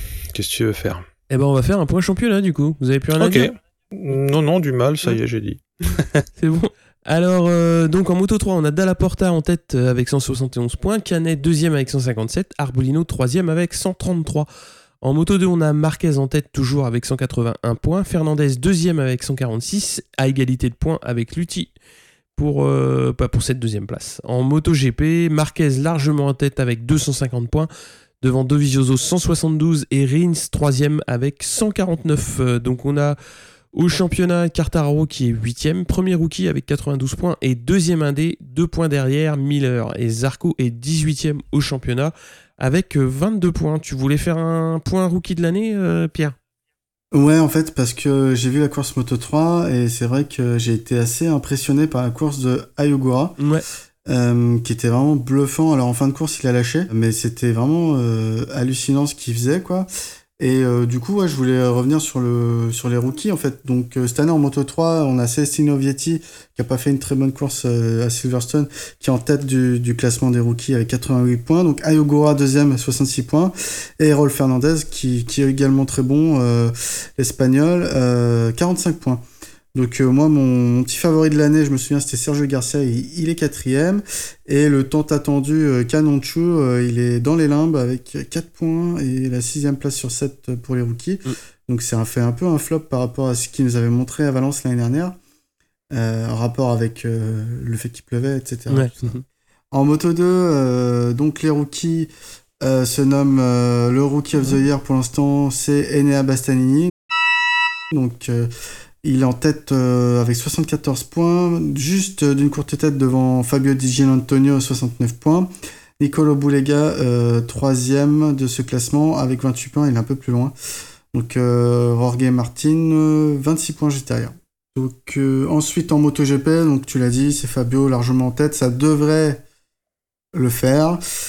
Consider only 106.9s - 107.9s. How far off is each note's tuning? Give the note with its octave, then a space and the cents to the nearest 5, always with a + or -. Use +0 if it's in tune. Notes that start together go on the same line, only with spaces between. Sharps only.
B5 -30 E6 +0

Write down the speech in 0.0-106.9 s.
qu'est-ce que tu veux faire? Eh ben on va faire un point championnat du coup. Vous avez plus rien à Ok. dire? Non, non, du mal, ça y est, j'ai dit. C'est bon. Alors euh, donc en moto 3 on a Dallaporta en tête euh, avec 171 points, Canet deuxième avec 157, Arbolino troisième avec 133. En moto 2 on a Marquez en tête toujours avec 181 points, Fernandez deuxième avec 146, à égalité de points avec Lutti pour, euh, pas pour cette deuxième place. En moto GP, Marquez largement en tête avec 250 points, devant Dovizioso 172 et Rins troisième avec 149. Euh, donc on a au championnat, Cartararo qui est 8ème, premier rookie avec 92 points et deuxième indé, 2 points derrière Miller. Et Zarco est 18ème au championnat avec euh, 22 points. Tu voulais faire un point rookie de l'année, euh, Pierre? Ouais, en fait, parce que j'ai vu la course Moto 3 et c'est vrai que j'ai été assez impressionné par la course de Ayogura, Ouais. euh, qui était vraiment bluffant. Alors en fin de course, il a lâché, mais c'était vraiment euh, hallucinant ce qu'il faisait, quoi. Et euh, du coup, ouais, je voulais revenir sur le sur les rookies en fait. Donc euh, cette année en Moto 3, on a Celestino Vietti qui a pas fait une très bonne course euh, à Silverstone, qui est en tête du, du classement des rookies avec 88 points. Donc Ayogura deuxième, 66 points, et Errol Fernandez qui qui est également très bon, euh, l'espagnol, euh, 45 points. Donc euh, moi, mon, mon petit favori de l'année, je me souviens, c'était Sergio Garcia, il, il est quatrième. Et le tant attendu euh, Canonchu, euh, il est dans les limbes avec 4 points et la sixième place sur 7 pour les rookies. Mm. Donc c'est un fait un peu un flop par rapport à ce qu'il nous avait montré à Valence l'année dernière, euh, en rapport avec euh, le fait qu'il pleuvait, etc. Ouais. En Moto 2, euh, donc les rookies euh, se nomment euh, le Rookie of the Year pour l'instant, c'est Enea Bastianini.